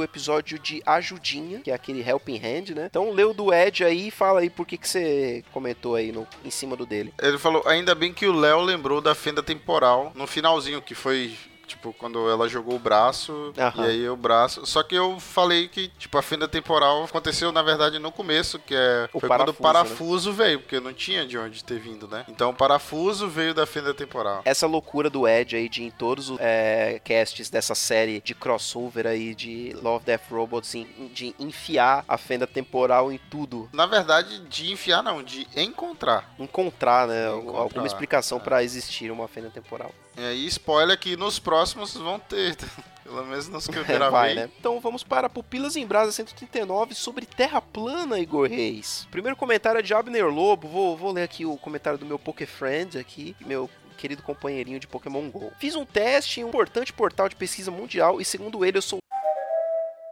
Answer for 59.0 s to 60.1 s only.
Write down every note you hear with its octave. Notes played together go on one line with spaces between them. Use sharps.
G5
D#5
C#5
E5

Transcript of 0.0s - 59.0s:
episódio de Ajudinha, que é aquele Helping Hand, né? Então o do Ed aí e fala aí por que, que você comentou aí no, em cima do dele. Ele falou, ainda bem que o Léo lembrou da fenda temporal no finalzinho, que foi, tipo, quando ela jogou o braço, Aham. e aí o braço. Só que eu falei que, tipo, a fenda temporal aconteceu, na verdade, no começo, que é. O foi quando o parafuso, parafuso veio, porque não tinha de onde ter vindo, né? Então o parafuso veio da fenda temporal. Essa loucura do Ed aí de em todos os é, casts dessa série de crossover aí de Love, Death, Robots, de enfiar a fenda temporal em tudo. Na verdade, de enfiar, não, de encontrar. Encontrar, né? Encontrar, alguma explicação é. pra existir uma fenda temporal. E aí, spoiler que nos próximos vão ter. Pelo menos nos que eu gravei. Vai, né? Então vamos para Pupilas em Brasa 139 sobre Terra Plana, Igor Reis. Primeiro comentário é de Abner Lobo. Vou, vou ler aqui o comentário do meu Pokéfriend aqui, meu querido companheirinho de Pokémon GO. Fiz um teste em um importante portal de pesquisa mundial e segundo ele eu sou